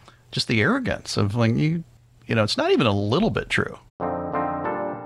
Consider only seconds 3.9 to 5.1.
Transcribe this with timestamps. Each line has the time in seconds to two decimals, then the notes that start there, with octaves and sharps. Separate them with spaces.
4.00 F2 D3 F3 C4 D#4
4.32 F2 D3 F3 C4 D#4
4.64 A#2 G3 D4 A4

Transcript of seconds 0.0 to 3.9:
just the arrogance of like you you know, it's not even a little bit true.